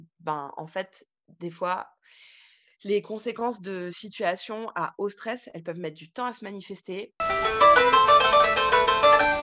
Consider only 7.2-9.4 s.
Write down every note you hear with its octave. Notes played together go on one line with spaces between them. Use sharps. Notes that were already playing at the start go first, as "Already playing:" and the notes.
Already playing: E5
G4
A3
E4 D5
C4 B4
A4 C5
A3 D5
C5
A3
D5
A3 E5
A3 C5
A3 B4
A3 C5
D4 D5
A5
D4 G5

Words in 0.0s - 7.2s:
ben, en fait, des fois, les conséquences de situations à haut stress, elles peuvent mettre du temps à se manifester